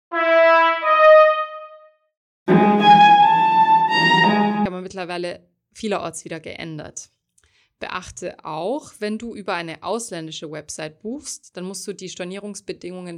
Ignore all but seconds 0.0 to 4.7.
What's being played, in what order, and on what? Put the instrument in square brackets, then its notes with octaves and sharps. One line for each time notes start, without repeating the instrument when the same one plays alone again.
[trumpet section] E4
D#5
[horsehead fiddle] G#3
G#5
A5
A#5
G#3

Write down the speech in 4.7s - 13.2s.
aber mittlerweile vielerorts wieder geändert. Beachte auch, wenn du über eine ausländische Website buchst, dann musst du die Stornierungsbedingungen